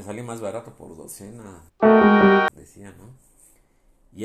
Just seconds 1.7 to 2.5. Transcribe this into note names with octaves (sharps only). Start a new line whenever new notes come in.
A3 F#4 A#4 D#5 G5
G#3
G3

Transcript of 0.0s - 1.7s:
sale más barato por docena,